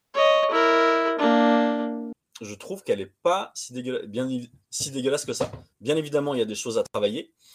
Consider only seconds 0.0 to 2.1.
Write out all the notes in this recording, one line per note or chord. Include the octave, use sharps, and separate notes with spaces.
C#5 D#5
E4 A#4
A#3 D4